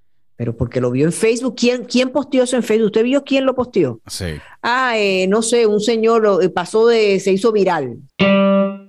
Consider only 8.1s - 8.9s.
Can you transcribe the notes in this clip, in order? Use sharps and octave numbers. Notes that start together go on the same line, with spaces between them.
G3